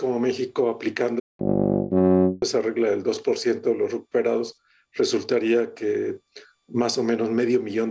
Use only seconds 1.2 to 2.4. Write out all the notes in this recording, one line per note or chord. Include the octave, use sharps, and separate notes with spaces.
G1
F#2